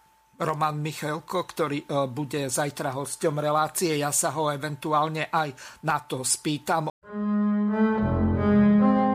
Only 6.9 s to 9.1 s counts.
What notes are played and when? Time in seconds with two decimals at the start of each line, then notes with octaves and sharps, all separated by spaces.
7.06 G#3
7.70 A3
8.03 F1
8.36 G#3
8.80 C4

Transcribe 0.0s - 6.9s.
Roman Michalko, ktorý e, bude zajtra hosťom relácie. Ja sa ho eventuálne aj na to spýtam.